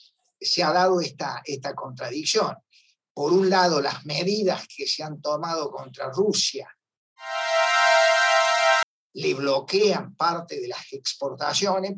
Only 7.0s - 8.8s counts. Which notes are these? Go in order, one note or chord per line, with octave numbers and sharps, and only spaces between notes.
E5 F5 G5 A#5 C6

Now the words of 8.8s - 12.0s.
le bloquean parte de las exportaciones,